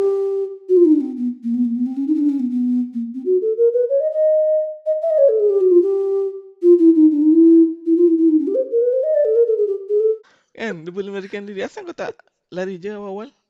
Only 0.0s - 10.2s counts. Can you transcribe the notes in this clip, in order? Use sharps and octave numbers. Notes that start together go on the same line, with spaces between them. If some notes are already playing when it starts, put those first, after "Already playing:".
Already playing: G4
F#4
F4
D#4
D4
C4
B3
A#3
B3
A#3
B3
C4
C#4
D#4
C#4
D4
C#4
B3
B3
A#3
C4
F#4
A4
A#4
B4
C#5
D#5
D#5
D#5
E5
D#5
C#5
A4
G#4
G4
F#4
F4
G4
F4
E4
D#4
D4
D#4
E4
E4
F4
E4
E4
D#4
C#4
G4
C5
A#4
B4
C5
D#5
D5
A4
A#4
A4
G#4
G4
G#4
A4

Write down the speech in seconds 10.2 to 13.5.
Kan? Dia boleh melarikan diri. Asal kau tak lari je awal-awal?